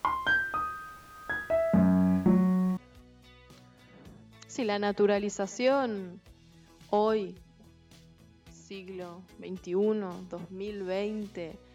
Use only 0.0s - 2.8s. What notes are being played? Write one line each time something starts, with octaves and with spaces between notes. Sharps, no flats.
C6
G6
D#6
G#6
E5
F#2
F#3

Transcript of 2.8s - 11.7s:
Sí, la naturalización hoy, siglo XXI, 2020,